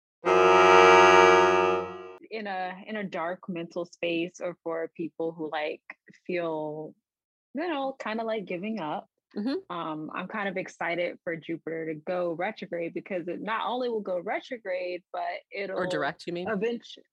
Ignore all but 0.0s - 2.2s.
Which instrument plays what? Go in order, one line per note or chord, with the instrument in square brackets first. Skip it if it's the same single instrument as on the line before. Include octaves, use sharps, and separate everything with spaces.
[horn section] F#2 F3 A#4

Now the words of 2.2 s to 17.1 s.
in a in a dark mental space, or for people who like feel, you know, kind of like giving up, Mm-hmm. Um, I'm kind of excited for Jupiter to go retrograde because it not only will go retrograde, but it'll or direct. You mean? Eventually,